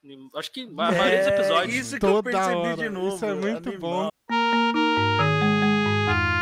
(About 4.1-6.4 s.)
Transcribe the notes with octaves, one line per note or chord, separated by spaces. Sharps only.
A#3 A#4
A#3
D#4 A#4
G#2
D#3 G#4
G#3
G#3
G#2
F2 F4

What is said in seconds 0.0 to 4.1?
Acho que a maioria dos É, episódios. Isso que eu Toda percebi hora. de novo. isso é muito animal.